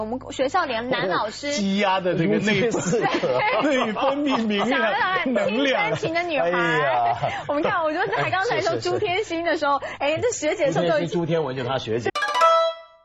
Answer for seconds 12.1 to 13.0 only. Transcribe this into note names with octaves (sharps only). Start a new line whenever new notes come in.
D5
G#5
D5
B5
E5